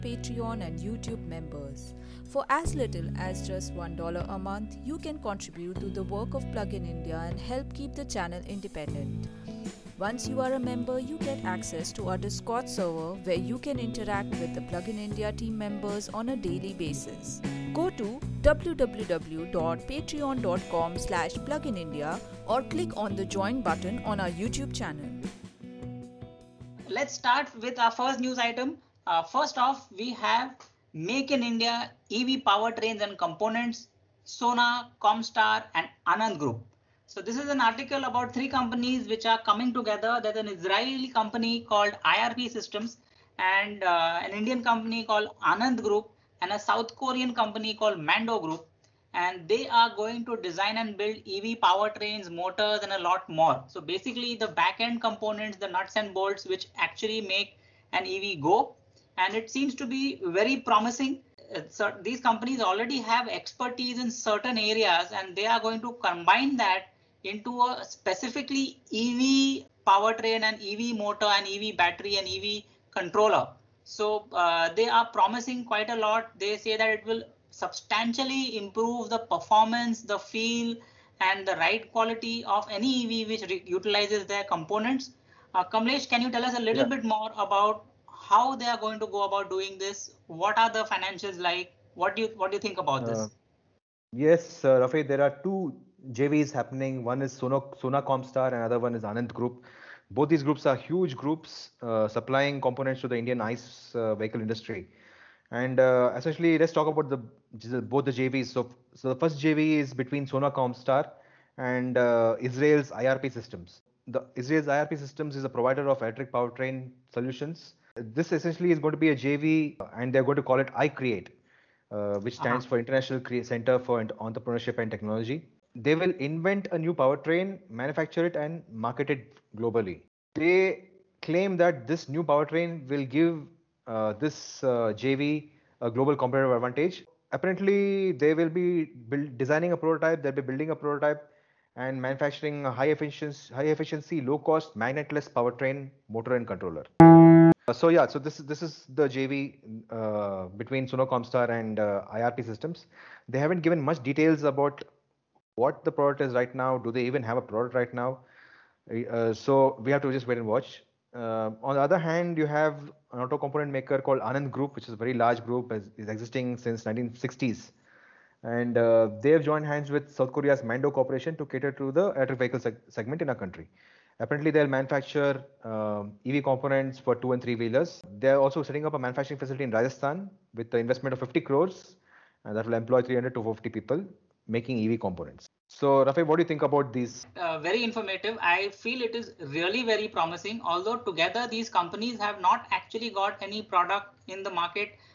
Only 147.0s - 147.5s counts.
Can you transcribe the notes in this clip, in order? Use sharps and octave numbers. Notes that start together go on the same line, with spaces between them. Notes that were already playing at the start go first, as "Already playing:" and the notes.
Already playing: E3